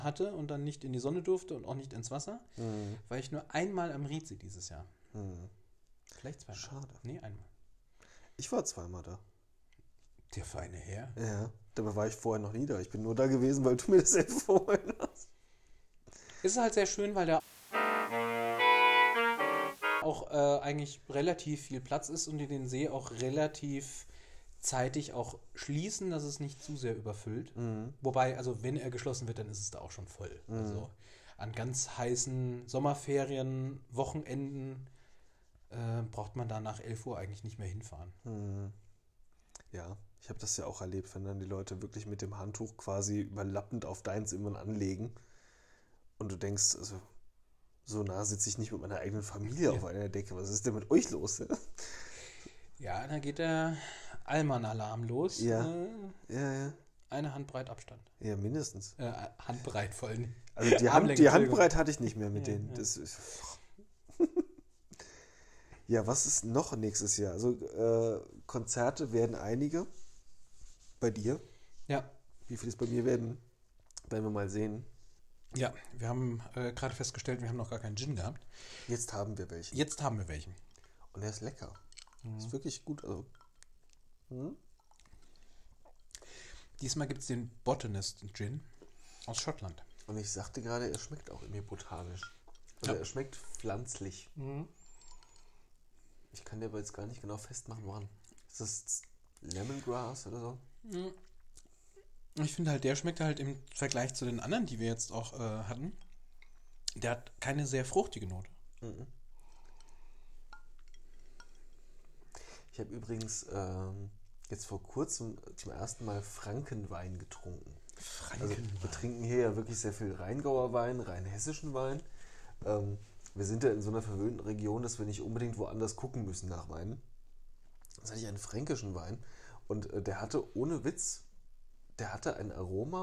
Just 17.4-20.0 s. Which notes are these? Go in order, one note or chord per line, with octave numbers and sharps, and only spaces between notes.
G3 A3 B3 D4 D#4 F4
A#2
A3 E4 F#4 B4
A#3
D3 D#3 G3 C#4 G4
D#4 G#4 A#4 B4 C#5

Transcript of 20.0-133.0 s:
auch äh, eigentlich relativ viel Platz ist und die den See auch relativ zeitig auch schließen, dass es nicht zu sehr überfüllt. Wobei, also wenn er geschlossen wird, dann ist es da auch schon voll. Also an ganz heißen Sommerferien, Wochenenden äh, braucht man da nach 11 Uhr eigentlich nicht mehr hinfahren. Ja, ich habe das ja auch erlebt, wenn dann die Leute wirklich mit dem Handtuch quasi überlappend auf deins immer anlegen und du denkst, also so nah sitze ich nicht mit meiner eigenen Familie auf einer Decke. Was ist denn mit euch los? Ja, da geht der Allmann-Alarm los. Ja. Äh, ja, ja. eine Handbreit Abstand. Ja, mindestens. Äh, Handbreit vor allem. Also die, Hand, die. Handbreit hatte ich nicht mehr mit Ja, denen. ja. Das ist ja, was ist noch nächstes Jahr? Also äh, Konzerte werden einige. Bei dir. Ja, Wie viel es bei mir werden, werden wir mal sehen. ja, wir haben äh, gerade festgestellt, wir haben noch gar keinen Gin gehabt. Jetzt haben wir welche. Jetzt haben wir welchen. Und er ist lecker. Mhm. Ist wirklich gut. Also, Diesmal gibt es den Botanist Gin aus Schottland. und ich sagte gerade, er schmeckt auch irgendwie botanisch. Also Ja. er schmeckt pflanzlich. Ich kann dir aber jetzt gar nicht genau festmachen, woran. Ist das Lemongrass oder so? Ich finde halt, der schmeckt halt im Vergleich zu den anderen, die wir jetzt auch äh, hatten. Der hat keine sehr fruchtige Note. Ich habe übrigens ähm, jetzt vor kurzem zum ersten Mal Frankenwein getrunken. Also wir trinken hier ja wirklich sehr viel Rheingauer Wein, rein hessischen Wein. Ähm, wir sind ja in so einer verwöhnten Region, dass wir nicht unbedingt woanders gucken müssen nach Weinen. Jetzt hatte ich einen fränkischen Wein und äh, der hatte ohne Witz, der hatte ein Aroma